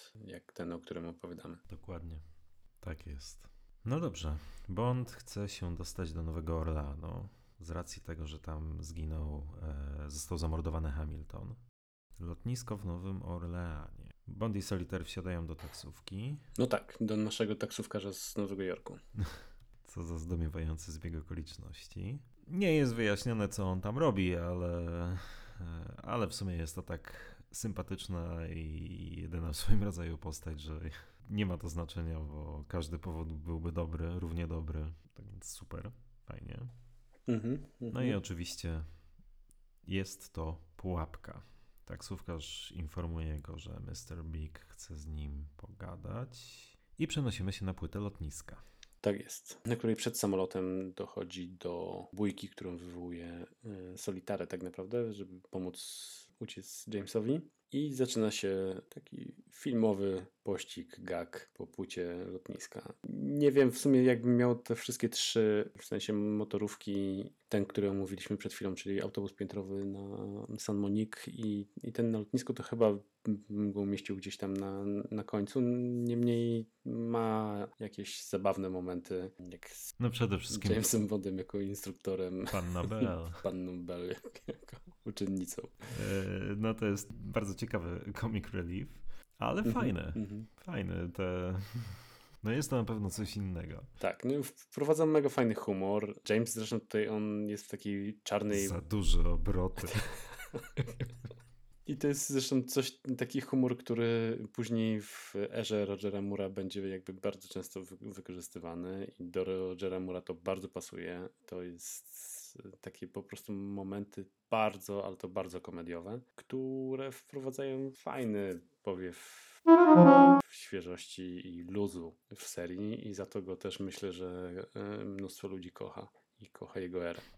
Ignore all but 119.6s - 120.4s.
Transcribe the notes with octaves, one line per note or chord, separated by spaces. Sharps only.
E4
F4
D#4
F3
C#4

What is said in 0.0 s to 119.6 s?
jak ten, o którym opowiadamy. Dokładnie. Tak jest. No dobrze. Bond chce się dostać do Nowego Orleanu z racji tego, że tam zginął, e, został zamordowany Hamilton. Lotnisko w Nowym Orleanie. Bond i Solitaire wsiadają do taksówki. No tak, do naszego taksówkarza z Nowego Jorku. Co za zdumiewający zbieg okoliczności. Nie jest wyjaśnione, co on tam robi, ale, e, ale w sumie jest to tak sympatyczna i jedyna w swoim rodzaju postać, że nie ma to znaczenia, bo każdy powód byłby dobry, równie dobry. Tak więc super, fajnie. Mhm, no i mhm. oczywiście jest to pułapka. Taksówkarz informuje go, że Mr. Big chce z nim pogadać i przenosimy się na płytę lotniska. Tak jest. Na której przed samolotem dochodzi do bójki, którą wywołuje e, Solitary tak naprawdę, żeby pomóc uciec Jamesowi. I zaczyna się taki filmowy pościg, gag po płycie lotniska. Nie wiem w sumie, jakbym miał te wszystkie trzy, w sensie motorówki, ten, który omówiliśmy przed chwilą, czyli autobus piętrowy na San Monique i, i ten na lotnisku, to chyba go umieścił gdzieś tam na, na końcu. Niemniej ma jakieś zabawne momenty, jak z no przede wszystkim Jamesem Bondem jako instruktorem. Panna Bell. Panną Bell jako uczennicą. E, no to jest bardzo ciekawy comic relief, ale mm -hmm, fajne. Mm -hmm. Fajne te... No jest to na pewno coś innego. Tak, no wprowadza mega fajny humor. James zresztą tutaj on jest w takiej czarnej... Za duże obroty. I to jest zresztą coś, taki humor, który później w erze Rogera Mura będzie jakby bardzo często wykorzystywany i do Rogera Mura to bardzo pasuje. To jest takie po prostu momenty bardzo, ale to bardzo komediowe, które wprowadzają fajny powiew